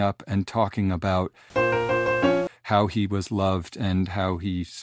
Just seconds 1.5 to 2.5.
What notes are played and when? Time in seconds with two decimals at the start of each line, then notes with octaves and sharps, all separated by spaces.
1.56 A#2 C5
1.72 A#4
1.89 A#2 C5
2.06 C5
2.22 F3 C#4 C#5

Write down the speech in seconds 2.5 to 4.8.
how he was loved and how he